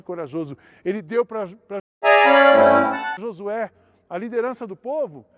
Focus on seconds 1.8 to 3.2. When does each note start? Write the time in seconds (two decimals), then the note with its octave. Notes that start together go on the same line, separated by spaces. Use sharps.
2.04 G#4 D5 E5 G#5 A#5
2.26 C#4 C#5 D5 F5 B5
2.53 G2 G3 A3 C4 C#4 E4
2.92 F#5 A5